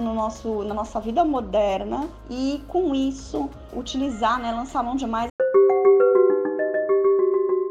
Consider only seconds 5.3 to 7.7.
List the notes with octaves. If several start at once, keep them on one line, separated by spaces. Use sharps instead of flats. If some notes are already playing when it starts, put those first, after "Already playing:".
C5
G4
F#5
G4
B4
F#4
D#4
D#4
D#5
D#5
G4
G4
F#4
F#4
F#4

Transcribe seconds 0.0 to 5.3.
no nosso, na nossa vida moderna e com isso utilizar, né, lançar mão de mais